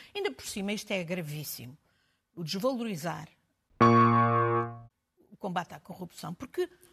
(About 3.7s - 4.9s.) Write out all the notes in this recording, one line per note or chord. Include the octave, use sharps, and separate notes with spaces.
A#2 C#6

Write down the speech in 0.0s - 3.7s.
Ainda por cima, isto é gravíssimo. O desvalorizar